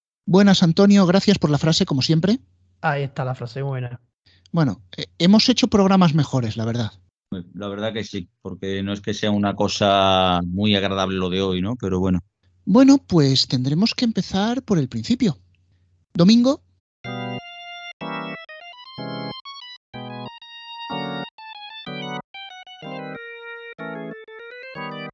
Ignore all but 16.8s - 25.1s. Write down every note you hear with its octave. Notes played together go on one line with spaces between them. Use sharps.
B2 G3 B3 F5
E3 G3 A#3 C#4 E5
D#5
F5
B5
C6
C3 E3 G#3 C#4
C#6
B5
B2 G#3 B3 G5
G#5
A#5
A#5
D3 F#3 A#3 C#4
A5
G#5
A5
D3 F#3 B3 G5
F#5
G5
F#5
F#5
D#3 G3 C4 F5
C5
B4
A#4
E3 A3 C#4 A#4
G#4
A4
A4
A#4
B4
C5
D#3 G3 B3 C#5
D5